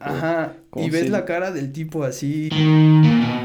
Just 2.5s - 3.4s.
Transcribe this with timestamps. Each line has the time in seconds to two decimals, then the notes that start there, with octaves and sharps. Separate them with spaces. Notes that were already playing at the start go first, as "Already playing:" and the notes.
2.52 D#3
3.04 A#2
3.21 B2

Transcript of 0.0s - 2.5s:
Ajá, y ves la cara del tipo así.